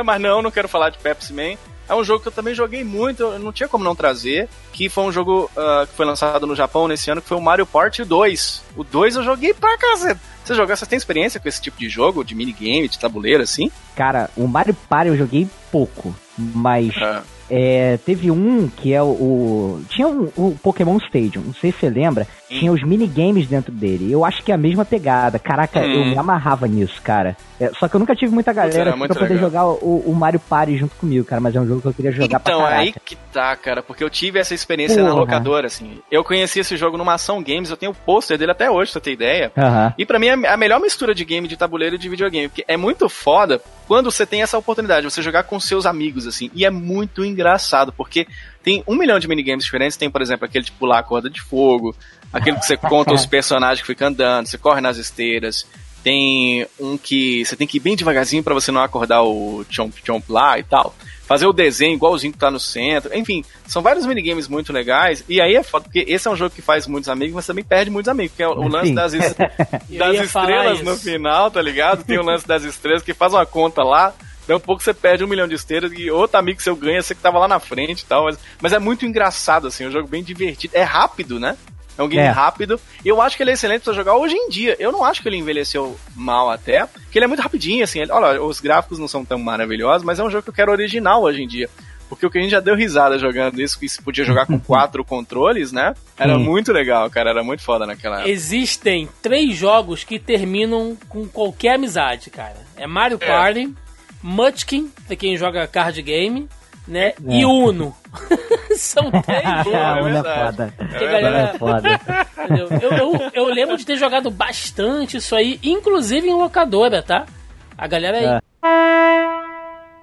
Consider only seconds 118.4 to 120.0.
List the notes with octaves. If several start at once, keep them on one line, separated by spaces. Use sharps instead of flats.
E4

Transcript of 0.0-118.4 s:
Mas não, não quero falar de Pepsi Man. É um jogo que eu também joguei muito, eu não tinha como não trazer, que foi um jogo ah, que foi lançado no Japão nesse ano, que foi o Mario Party 2. O 2 eu joguei pra caceta. Você jogar, você tem experiência com esse tipo de jogo, de minigame, de tabuleiro, assim? Cara, o Mario Party eu joguei pouco, mas Ah, é, teve um que é o. o- tinha um, o Pokémon Stadium, não sei se você lembra, tinha os minigames dentro dele. Eu acho que é a mesma pegada. Caraca, Hum. eu me amarrava nisso, cara. É, só que eu nunca tive muita galera era muito pra poder legal. jogar o, o Mario Party junto comigo, cara, mas é um jogo que eu queria jogar então, pra aí caraca. que tá, cara, porque eu tive essa experiência na Porra. locadora, assim. Eu conheci esse jogo numa ação games, eu tenho o pôster dele até hoje, pra ter ideia. Aham. E pra mim é a melhor mistura de game de tabuleiro e de videogame, porque é muito foda quando você tem essa oportunidade de você jogar com seus amigos, assim. E é muito engraçado, porque tem um milhão de minigames diferentes. Tem, por exemplo, aquele de pular a corda de fogo, aquele que você conta os personagens que ficam andando, você corre nas esteiras. Tem um que você tem que ir bem devagarzinho pra você não acordar o Chomp Chomp lá e tal. Fazer o desenho igualzinho que tá no centro. Enfim, são vários minigames muito legais. E aí é foda, porque esse é um jogo que faz muitos amigos, mas também perde muitos amigos. Que é o, o lance das, es- das estrelas no final, tá ligado? Tem o lance das estrelas que faz uma conta lá. Daí um pouco você perde um milhão de estrelas e outro amigo seu ganha, você que tava lá na frente e tal. Mas, mas é muito engraçado, assim, um jogo bem divertido. É rápido, né? É um game É. rápido. E eu acho que ele é excelente pra jogar hoje em dia. Eu não acho que ele envelheceu mal até, porque ele é muito rapidinho, assim. Ele- olha, os gráficos não são tão maravilhosos, mas é um jogo que eu quero original hoje em dia. Porque o que a gente já deu risada jogando isso, que se podia jogar com quatro controles, né? Era Sim. muito legal, cara. Era muito foda naquela época. Existem três jogos que terminam com qualquer amizade, cara. É Mario É. Party, Munchkin, pra quem joga card game, né? É. E Uno. São três jogos. É, Uno é foda. A galera... é foda. Eu, eu, eu, lembro de ter jogado bastante isso aí, inclusive em locadora, tá? A galera